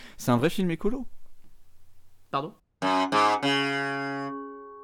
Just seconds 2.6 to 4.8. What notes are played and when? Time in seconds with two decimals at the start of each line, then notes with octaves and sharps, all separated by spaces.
2.82 F#2
3.12 G#2
3.43 C#3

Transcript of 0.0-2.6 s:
C'est un vrai film écolo? Pardon?